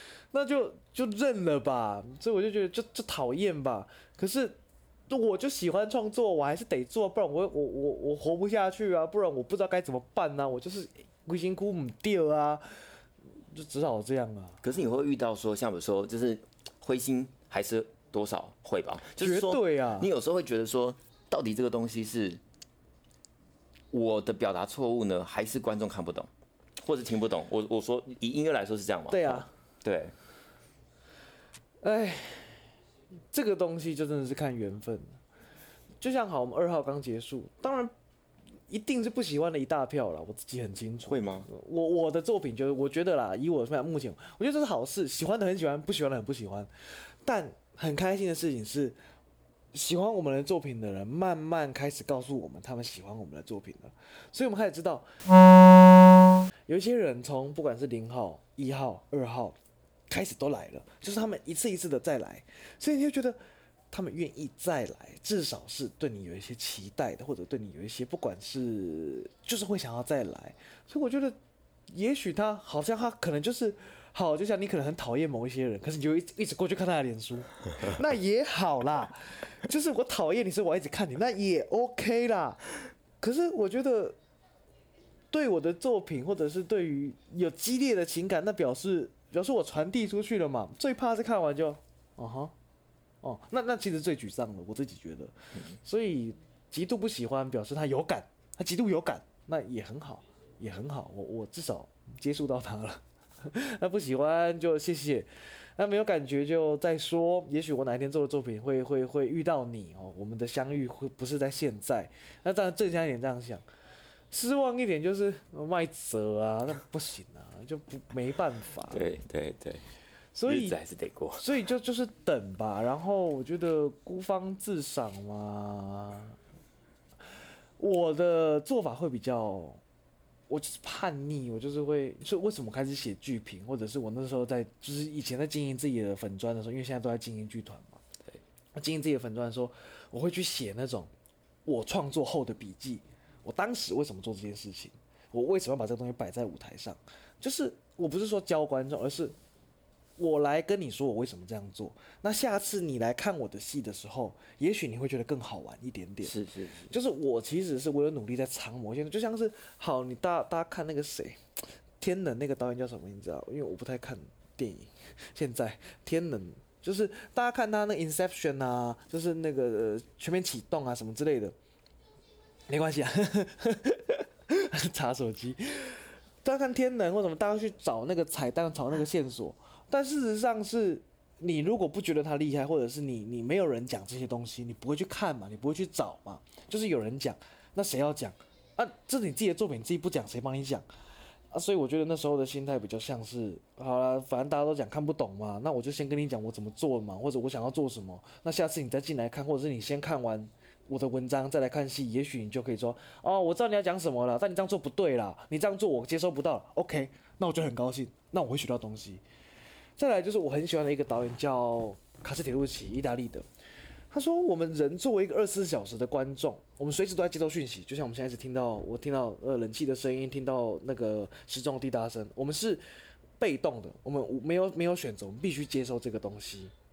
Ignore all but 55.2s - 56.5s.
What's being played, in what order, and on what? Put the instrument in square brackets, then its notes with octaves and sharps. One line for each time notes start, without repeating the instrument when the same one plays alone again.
[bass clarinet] F#3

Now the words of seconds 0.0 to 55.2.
那就就认了吧。所以我就觉得就就讨厌吧。可是我就喜欢创作，我还是得做，不然我我我我活不下去啊！不然我不知道该怎么办呢、啊？我就是灰心哭唔掉啊，就只好这样啊。可是你会遇到说，像比如说，就是灰心。还是多少会吧，就是说，对啊，你有时候会觉得说，到底这个东西是我的表达错误呢，还是观众看不懂，或者听不懂？我我说以音乐来说是这样吗？对啊，对。哎，这个东西就真的是看缘分。就像好，我们二号刚结束，当然一定是不喜欢的一大票了，我自己很清楚。会吗？我我的作品就是，我觉得啦，以我目前，我觉得这是好事，喜欢的很喜欢，不喜欢的很不喜欢。但很开心的事情是，喜欢我们的作品的人慢慢开始告诉我们，他们喜欢我们的作品了。所以，我们开始知道，